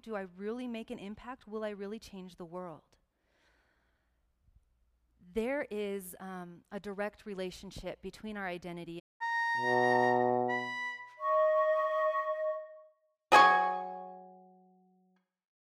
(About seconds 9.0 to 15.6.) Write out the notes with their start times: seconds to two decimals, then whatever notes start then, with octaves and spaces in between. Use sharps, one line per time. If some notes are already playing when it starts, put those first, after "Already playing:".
9.22 A#5
9.57 B2
10.49 B5
11.19 D#5 C#6
13.32 F#3 G#4 G#5 C#6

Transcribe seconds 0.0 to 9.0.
do I really make an impact? Will I really change the world? There is um, a direct relationship between our identity